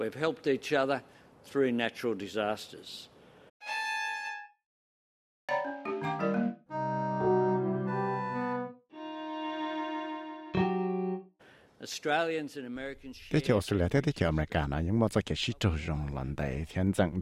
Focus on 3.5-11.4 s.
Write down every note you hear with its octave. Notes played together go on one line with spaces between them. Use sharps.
G#5 A5
C#5 D5 F#5 G5 A#5 B5
C#4
A3 D4 G4
D#3 C#4 F5 G5 D6
G3 E4 A#4 D5
G#3 A#3
C3 G3 D#4
F#4
E4
G4 B4 A5
B3
D#4 F4
F#3 F#4 G4